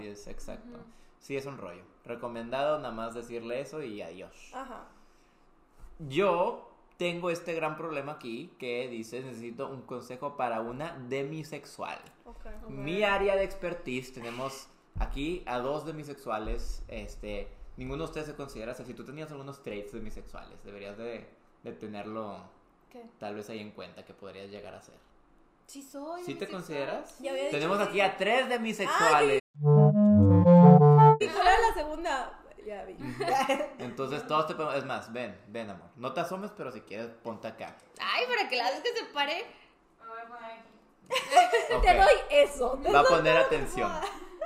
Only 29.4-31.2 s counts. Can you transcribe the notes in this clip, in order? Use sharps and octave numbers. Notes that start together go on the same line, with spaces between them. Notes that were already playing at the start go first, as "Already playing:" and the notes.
D3
G#3
G#3
G2
F3
F3
D3
D3
A4